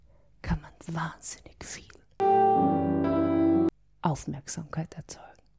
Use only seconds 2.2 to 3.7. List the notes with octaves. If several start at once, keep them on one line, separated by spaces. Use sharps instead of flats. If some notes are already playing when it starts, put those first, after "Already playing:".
Already playing: A2 F#3 A3 G4
F#2 E3 G3
E4
F#3